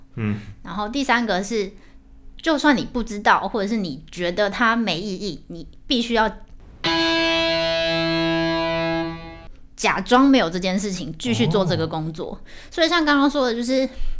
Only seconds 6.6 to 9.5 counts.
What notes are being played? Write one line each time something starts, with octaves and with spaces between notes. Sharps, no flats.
E3 E4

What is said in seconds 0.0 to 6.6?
嗯。然后第三个是，就算你不知道，或者是你觉得他没意义，你必须要